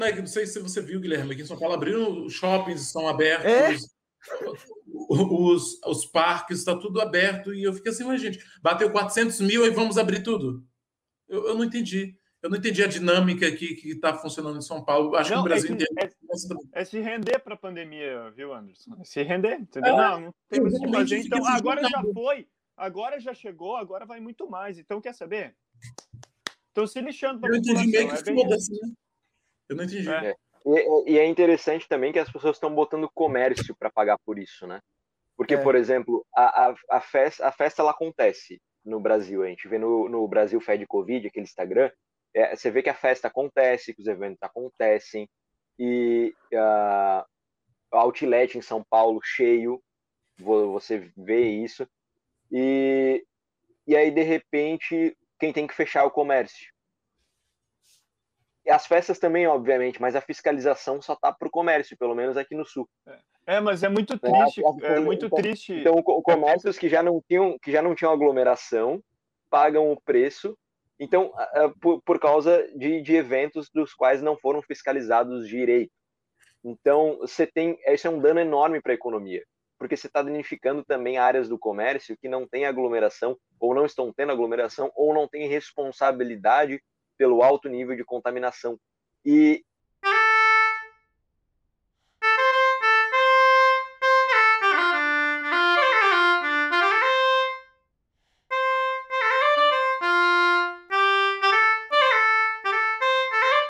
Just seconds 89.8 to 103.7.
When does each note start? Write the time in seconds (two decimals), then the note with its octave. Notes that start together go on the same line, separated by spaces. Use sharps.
90.04 G4
90.12 A4
92.23 A4
92.38 C5
92.52 C5
92.82 A4
93.13 C5
94.02 C5
94.28 C5
94.33 A4
94.62 G4
94.72 D4
94.77 F4
94.92 D4
95.43 D4
95.52 F4
95.77 D5
95.82 C5
95.92 A4
96.02 G4
96.12 F4
96.42 D4
96.71 F4
96.81 G4
96.91 A4
97.02 C5
98.51 C5
99.11 C5
99.21 A4
99.31 C5
99.42 D5
99.57 D5
99.72 C5
100.02 F4
100.91 G4
101.42 G4
101.52 A4
101.92 D5
102.01 C5
102.11 A4
102.65 G4
102.72 A4
103.01 C5
103.32 A4
103.42 C5
103.52 D5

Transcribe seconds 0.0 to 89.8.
né? Não sei se você viu, Guilherme, aqui em São Paulo abriram shoppings, estão abertos. É? Os, os parques, está tudo aberto. E eu fiquei assim, mas gente, bateu 400 mil e vamos abrir tudo. Eu, eu não entendi. Eu não entendi a dinâmica aqui que está funcionando em São Paulo. Acho não, que no Brasil é inteiro. É, é, se render para a pandemia, viu, Anderson? É se render, entendeu? É, não, não temos o que fazer. Então, agora já foi, agora já chegou, agora vai muito mais. Então, quer saber? Estão se lixando para Eu entendi meio que é foda-se, né? Eu não entendi. É. E, e, é interessante também que as pessoas estão botando comércio para pagar por isso, né? Porque, é. por exemplo, a, a, a, festa, a festa ela acontece no Brasil. A gente vê no, no Brasil Fed Covid, aquele Instagram, é, você vê que a festa acontece, que os eventos acontecem, e uh, o outlet em São Paulo cheio, você vê isso, e, e aí de repente quem tem que fechar é o comércio. E as festas também, obviamente, mas a fiscalização só tá para o comércio, pelo menos aqui no sul. É, é mas é muito triste, é, é muito então, triste. Então, comércios que já não tinham, que já não tinham aglomeração, pagam o preço então, por, por causa de, de eventos dos quais não foram fiscalizados direito. Então, você tem. Isso é um dano enorme para a economia, porque você está danificando também áreas do comércio que não têm aglomeração, ou não estão tendo aglomeração, ou não têm responsabilidade pelo alto nível de contaminação. E,